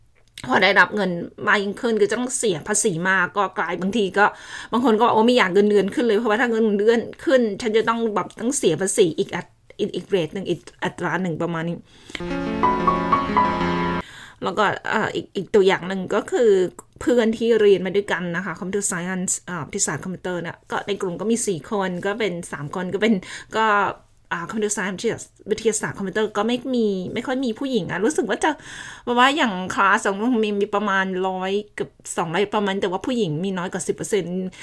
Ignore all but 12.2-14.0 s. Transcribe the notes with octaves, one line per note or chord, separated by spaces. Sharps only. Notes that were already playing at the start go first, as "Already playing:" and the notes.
Already playing: F3
C#4
A3
F#4 B5
F3
C#6
C#4
F2 C#6
G#3
B5
F3
F2